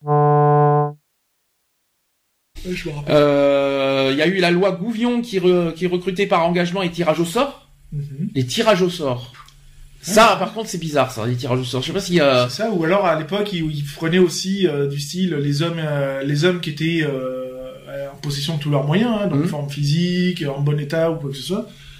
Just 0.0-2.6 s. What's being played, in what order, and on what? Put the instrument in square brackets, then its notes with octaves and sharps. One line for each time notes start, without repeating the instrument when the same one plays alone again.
[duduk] D3